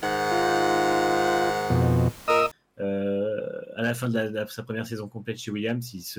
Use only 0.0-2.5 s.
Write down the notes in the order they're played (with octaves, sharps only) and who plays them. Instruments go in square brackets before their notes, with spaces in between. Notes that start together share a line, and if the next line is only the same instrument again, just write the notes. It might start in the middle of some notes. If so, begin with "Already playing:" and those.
[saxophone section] G#2 D#3 F#5
[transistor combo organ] F4
F2 B2
[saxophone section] A#2 A#4 [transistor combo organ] D#5 D#6 E6